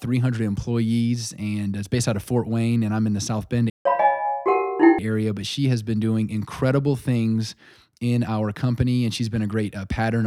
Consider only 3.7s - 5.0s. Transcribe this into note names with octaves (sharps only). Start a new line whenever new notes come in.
C#5 F5 B5
D#5 G#5
F#4 G4 A#4 F#5
D#4 E4 G5